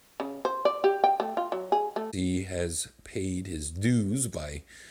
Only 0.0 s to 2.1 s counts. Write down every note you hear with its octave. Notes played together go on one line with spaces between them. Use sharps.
C#3
C5
D5
G4
G5
A3
F4
F#3
G#4
A3